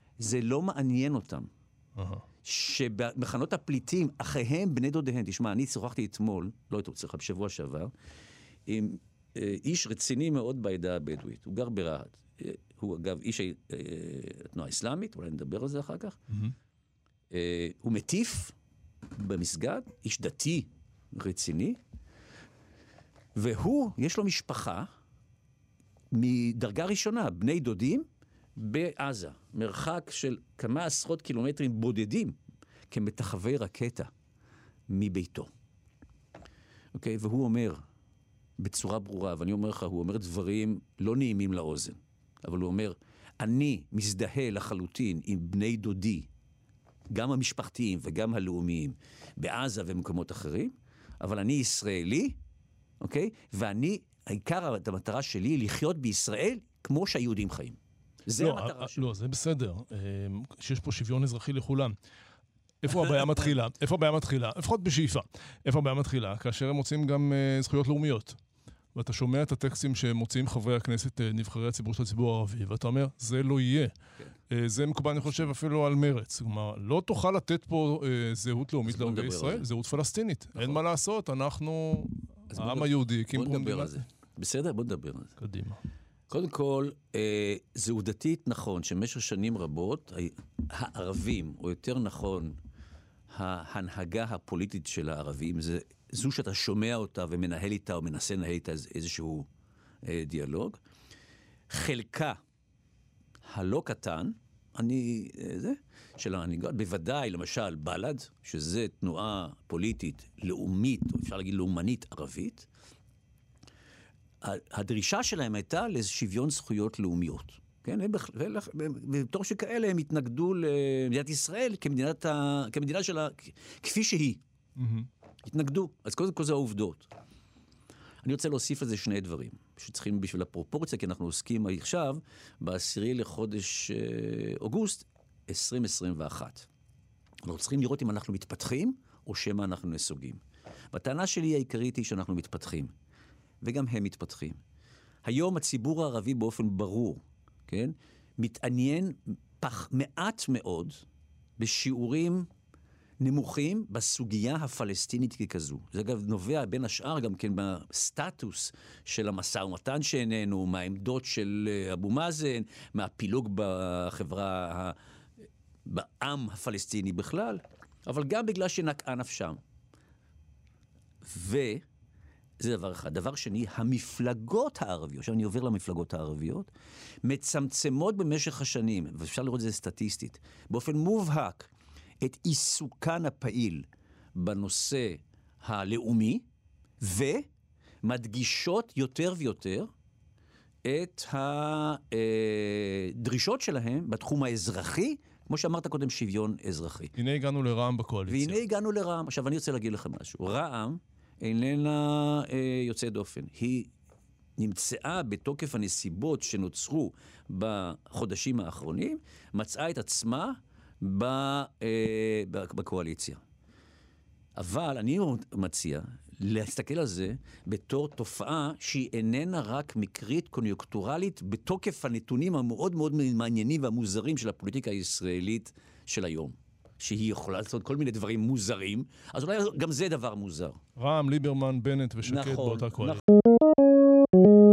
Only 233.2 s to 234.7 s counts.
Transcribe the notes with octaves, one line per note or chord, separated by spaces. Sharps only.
G#3
A#3
D#4
C#4
F#3
G#3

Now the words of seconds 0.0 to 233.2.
זה לא מעניין אותם. שבמחנות הפליטים, אחיהם, בני דודיהם, תשמע, אני שוחחתי אתמול, לא אתמול, סליחה, בשבוע שעבר, עם אה, איש רציני מאוד בעדה הבדואית, הוא גר ברהט. אה, הוא אגב איש אה, התנועה האסלאמית, אולי נדבר על זה אחר כך. הוא מטיף במסגד, איש דתי רציני, והוא, יש לו משפחה מדרגה ראשונה, בני דודים, בעזה, מרחק של כמה עשרות קילומטרים בודדים, כמטחווי רקטה מביתו. אוקיי? והוא אומר בצורה ברורה, ואני אומר לך, הוא אומר דברים לא נעימים לאוזן, אבל הוא אומר, אני מזדהה לחלוטין עם בני דודי, גם המשפחתיים וגם הלאומיים, בעזה ומקומות אחרים, אבל אני ישראלי, אוקיי? ואני, העיקר, המטרה שלי היא לחיות בישראל כמו שהיהודים חיים. זה לא, המטרה אה, שלי. לא, זה בסדר, אה, שיש פה שוויון אזרחי לכולם. איפה הבעיה מתחילה? איפה הבעיה מתחילה? לפחות בשאיפה. איפה הבעיה מתחילה? כאשר הם מוצאים גם אה, זכויות לאומיות. ואתה שומע את הטקסטים שמוציאים חברי הכנסת, אה, נבחרי הציבור של הציבור הערבי, ואתה אומר, זה לא יהיה. כן. אה, זה מקובל, אני חושב, אפילו על מרץ. כלומר, לא תוכל לתת פה אה, זהות לאומית בוא לערבי ישראל, זה. נכון. זהות פלסטינית. אין מה לעשות, אנחנו, בוא העם נדבר- היהודי, הקים בוא פה נדבר על. זה. בסדר? בוא נדבר על זה. קדימה. קודם כל, אה, זה עובדתית נכון שבמשך שנים רבות הערבים, או יותר נכון, ההנהגה הפוליטית של הערבים, זה זו שאתה שומע אותה ומנהל איתה או מנסה לנהל איתה איז- איזשהו אה, דיאלוג. חלקה הלא קטן, אני, אה, זה, של ההנהגות, בוודאי, למשל, בל"ד, שזה תנועה פוליטית לאומית, או אפשר להגיד לאומנית ערבית, הדרישה שלהם הייתה לשוויון זכויות לאומיות. כן, הם ובתור שכאלה הם התנגדו למדינת ישראל כמדינת ה... כמדינה שלה, כפי שהיא. התנגדו. אז קודם כל זה העובדות. אני רוצה להוסיף לזה שני דברים, שצריכים בשביל הפרופורציה, כי אנחנו עוסקים עכשיו בעשירי לחודש אה, אוגוסט 2021. אנחנו צריכים לראות אם אנחנו מתפתחים, או שמא אנחנו נסוגים. והטענה שלי העיקרית היא שאנחנו מתפתחים, וגם הם מתפתחים. היום הציבור הערבי באופן ברור, כן, מתעניין פח מעט מאוד בשיעורים נמוכים בסוגיה הפלסטינית ככזו. זה אגב נובע בין השאר גם כן בסטטוס של המשא ומתן שאיננו, מהעמדות של אה, אבו מאזן, מהפילוג בחברה, בעם הפלסטיני בכלל, אבל גם בגלל שנקעה נפשם. וזה דבר אחד. דבר שני, המפלגות הערביות, עכשיו אני עובר למפלגות הערביות, מצמצמות במשך השנים, ואפשר לראות את זה סטטיסטית, באופן מובהק, את עיסוקן הפעיל בנושא הלאומי, ומדגישות יותר ויותר את הדרישות שלהם בתחום האזרחי, כמו שאמרת קודם, שוויון אזרחי. הנה הגענו לרע"מ בקואליציה. והנה הגענו לרע"מ. עכשיו, אני רוצה להגיד לכם משהו. רע"מ איננה אה, יוצאת דופן. היא נמצאה בתוקף הנסיבות שנוצרו בחודשים האחרונים, מצאה את עצמה ב, אה, בקואליציה. אבל אני מציע להסתכל על זה בתור תופעה שהיא איננה רק מקרית קוניונקטורלית בתוקף הנתונים המאוד מאוד מעניינים והמוזרים של הפוליטיקה הישראלית של היום. שהיא יכולה לעשות כל מיני דברים מוזרים, אז אולי גם זה דבר מוזר. רע"מ, ליברמן, בנט ושקד באותה קואליציה.